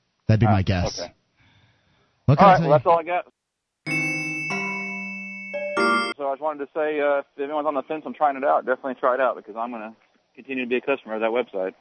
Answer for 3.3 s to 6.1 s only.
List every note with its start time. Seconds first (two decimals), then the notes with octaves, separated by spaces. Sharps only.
3.87 D#3 E3 C4 C#7 E7
4.50 G3 F5 B5 C6
5.54 D5
5.77 G#3 A#3 E4 F4 G4 D6 F6 C7